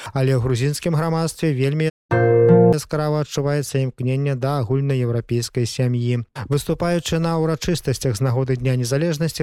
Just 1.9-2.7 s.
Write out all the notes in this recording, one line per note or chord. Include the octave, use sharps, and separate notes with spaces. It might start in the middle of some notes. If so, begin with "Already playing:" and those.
A#2 C5
F3